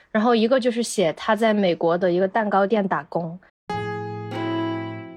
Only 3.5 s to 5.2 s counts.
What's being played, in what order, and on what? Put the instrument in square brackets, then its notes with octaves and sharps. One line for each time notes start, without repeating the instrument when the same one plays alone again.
[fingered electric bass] A2 F3 [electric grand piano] G#4
[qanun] C4 F#4 C#5 [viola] E4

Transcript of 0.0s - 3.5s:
然后一个就是写他在美国的一个蛋糕店打工。